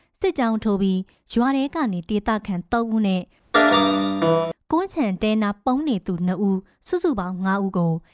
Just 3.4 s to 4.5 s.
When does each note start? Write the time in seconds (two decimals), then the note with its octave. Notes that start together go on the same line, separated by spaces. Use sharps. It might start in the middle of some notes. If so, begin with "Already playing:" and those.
3.54 A#3 D4 G#4 A#4 E5
3.71 G2 A#5 D6 D#6
4.22 E3